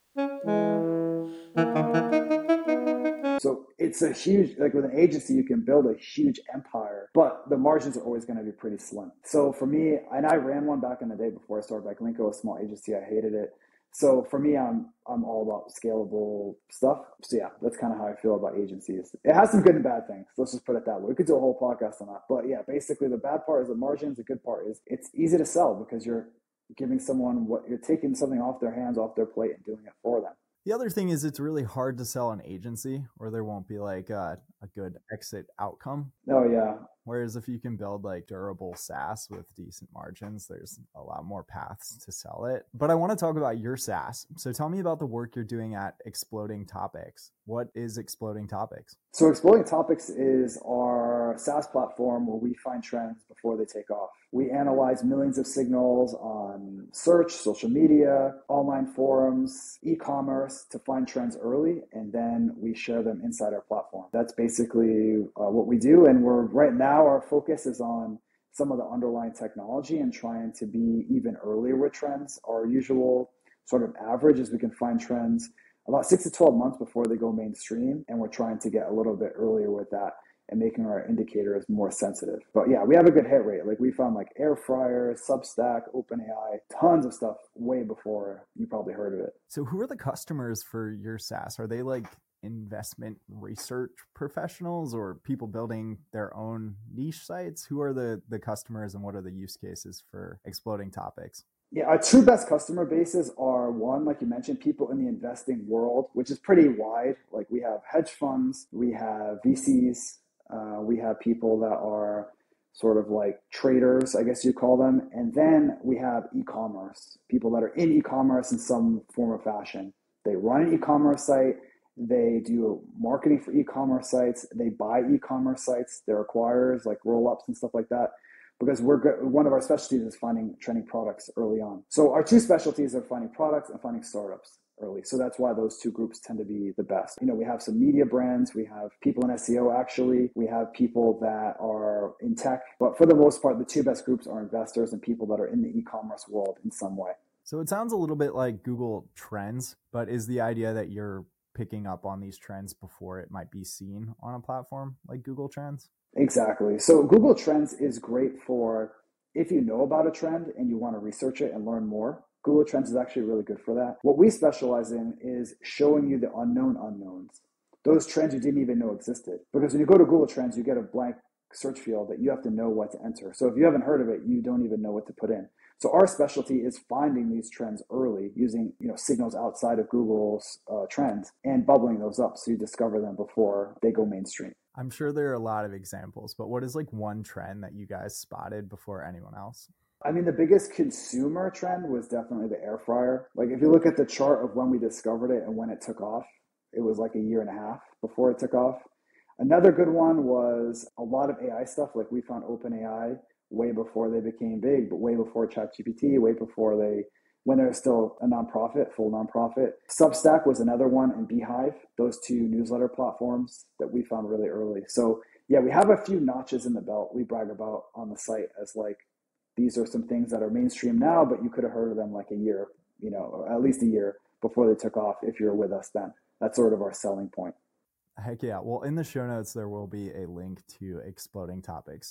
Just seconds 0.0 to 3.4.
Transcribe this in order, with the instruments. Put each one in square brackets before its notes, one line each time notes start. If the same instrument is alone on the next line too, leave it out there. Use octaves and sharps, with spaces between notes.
[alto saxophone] C#4
[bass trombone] E3 [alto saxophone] G#3
[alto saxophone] E3 [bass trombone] A#3
[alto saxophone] D#3
E3
D#4
D#4
E4
[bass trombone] B3 [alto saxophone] D#4
[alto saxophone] D#4
D#4
C#4